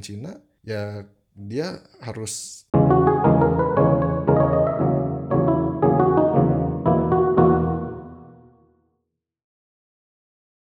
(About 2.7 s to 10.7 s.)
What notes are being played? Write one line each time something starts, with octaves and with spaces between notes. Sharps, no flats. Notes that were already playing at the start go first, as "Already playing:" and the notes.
E2 C#3 G#3
F#4
G#4
E2 C#3 G#3 A#4
A#4
B4
E2 C#3 G#3 C#5
C#5
E2 C#3 G#3 A#4
D#5
C#5
D#5
E5
E2 C#3 F#3 A#3
E2 C#3 F#3 A#3 C#5
E4
E2 C#3 F#3 A#3 G#4
F#4
D#4
E2 C#3 F#3 A#3
E2 B2 A#3 E4
F#4
E2 B2 A#3 F#4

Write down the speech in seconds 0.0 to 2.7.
Cina ya dia harus